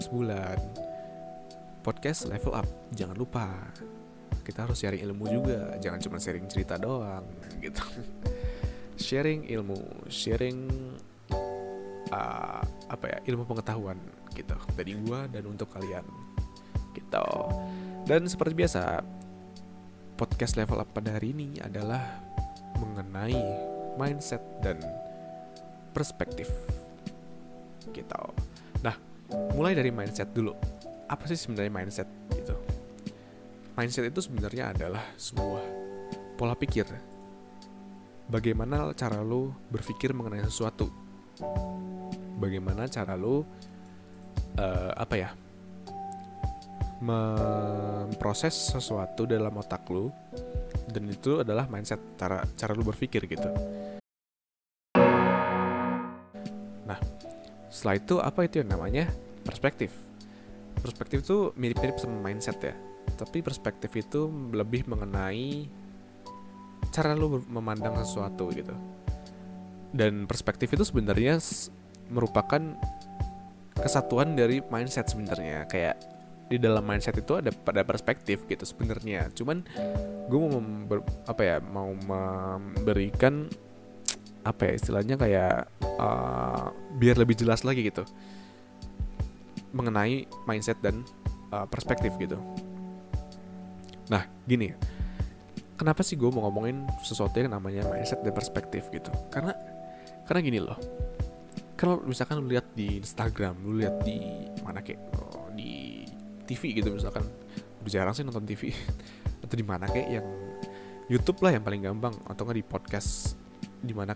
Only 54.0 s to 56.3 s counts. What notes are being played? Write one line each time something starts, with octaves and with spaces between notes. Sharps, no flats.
F#2 B2 B3 C#5 E7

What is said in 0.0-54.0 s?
sebulan podcast level up jangan lupa kita harus sharing ilmu juga jangan cuma sharing cerita doang gitu sharing ilmu sharing uh, apa ya ilmu pengetahuan gitu dari gua dan untuk kalian gitu dan seperti biasa podcast level up pada hari ini adalah mengenai mindset dan perspektif gitu Nah, mulai dari mindset dulu. Apa sih sebenarnya mindset gitu? Mindset itu sebenarnya adalah sebuah pola pikir. Bagaimana cara lo berpikir mengenai sesuatu? Bagaimana cara lo uh, apa ya? memproses sesuatu dalam otak lo dan itu adalah mindset cara cara lu berpikir gitu.